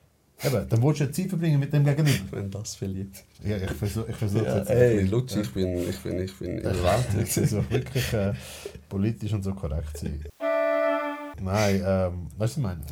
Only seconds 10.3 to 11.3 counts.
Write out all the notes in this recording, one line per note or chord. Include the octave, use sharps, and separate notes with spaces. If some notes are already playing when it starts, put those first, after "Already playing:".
D4 E5